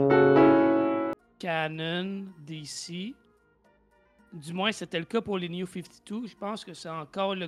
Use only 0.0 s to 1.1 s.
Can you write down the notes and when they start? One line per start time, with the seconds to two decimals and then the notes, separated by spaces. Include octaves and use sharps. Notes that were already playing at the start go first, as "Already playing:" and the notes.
Already playing: C#3
0.10 F#4 A4
0.36 C#4 E4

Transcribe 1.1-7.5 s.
canon DC, du moins c'était le cas pour les New 52, je pense que c'est encore le